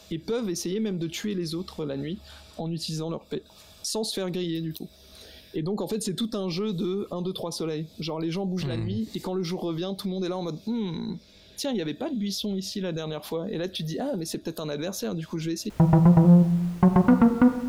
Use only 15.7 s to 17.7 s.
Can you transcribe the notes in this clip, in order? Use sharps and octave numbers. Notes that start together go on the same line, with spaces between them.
E3
E3
F3
E3
F3
F#3
F#3
B3
A#3
B3